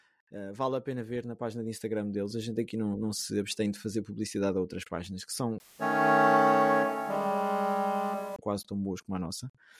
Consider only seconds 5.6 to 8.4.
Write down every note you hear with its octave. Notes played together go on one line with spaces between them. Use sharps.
D#3 A3 C#4 C#5
G3 G#3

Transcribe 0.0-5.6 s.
Uh, vale a pena ver na página de Instagram deles. A gente aqui não, não se abstém de fazer publicidade a outras páginas que são